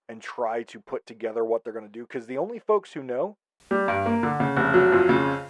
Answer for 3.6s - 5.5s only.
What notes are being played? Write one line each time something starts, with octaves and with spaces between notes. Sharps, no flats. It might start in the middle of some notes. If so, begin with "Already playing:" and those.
G3
G2
A#3
D3
C#3
F1
F#3
F2
C#3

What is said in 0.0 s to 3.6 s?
and try to put together what they're going to do. Because the only folks who know